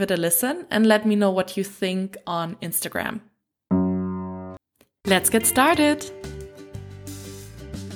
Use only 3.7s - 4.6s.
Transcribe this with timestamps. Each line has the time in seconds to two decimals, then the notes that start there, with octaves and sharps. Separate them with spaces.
3.71 F#2